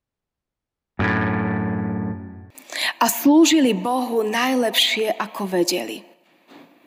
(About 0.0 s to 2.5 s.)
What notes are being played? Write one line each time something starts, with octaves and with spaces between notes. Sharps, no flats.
F#2 A2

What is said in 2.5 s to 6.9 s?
a slúžili Bohu najlepšie, ako vedeli.